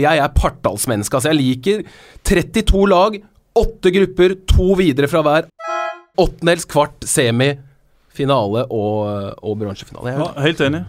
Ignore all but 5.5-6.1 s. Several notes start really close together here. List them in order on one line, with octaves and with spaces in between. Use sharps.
E5 G#5 F4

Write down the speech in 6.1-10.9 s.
Åttendels, kvart, semi, finale og, og bronsefinale. Ja, helt enig.